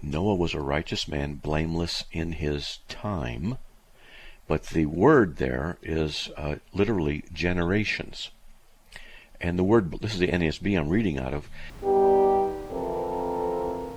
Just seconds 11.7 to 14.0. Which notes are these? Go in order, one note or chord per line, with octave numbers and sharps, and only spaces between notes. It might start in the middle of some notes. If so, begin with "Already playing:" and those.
G3 B3 D#4 G4
F2 E3 C4 E4 A4 A#4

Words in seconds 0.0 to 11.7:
Noah was a righteous man, blameless in his time. But the word there is uh, literally generations. And the word, this is the NASB I'm reading out of,